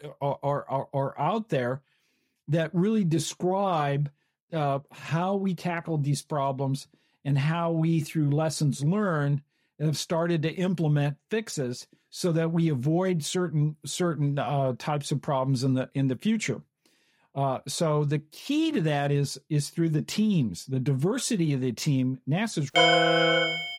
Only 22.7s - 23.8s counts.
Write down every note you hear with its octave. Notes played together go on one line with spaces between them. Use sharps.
E3 C5 F5 B5 F#6 C#7 G7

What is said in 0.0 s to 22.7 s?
are are, are out there that really describe uh, how we tackled these problems and how we, through lessons learned, have started to implement fixes so that we avoid certain certain uh, types of problems in the in the future. Uh, so the key to that is is through the teams, the diversity of the team. NASA's